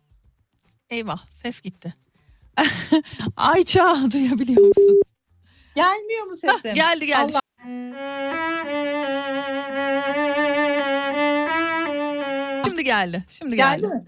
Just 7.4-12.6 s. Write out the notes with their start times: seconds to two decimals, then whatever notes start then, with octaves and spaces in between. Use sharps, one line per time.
7.61 B3
7.95 C#4
8.32 E4
8.67 D4
9.02 C#4
9.73 C#4
10.09 D4
10.79 C#4
11.15 D4
11.50 E4
11.86 D4
12.21 C#4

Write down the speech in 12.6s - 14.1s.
şimdi geldi. Şimdi geldi. Geldi mi?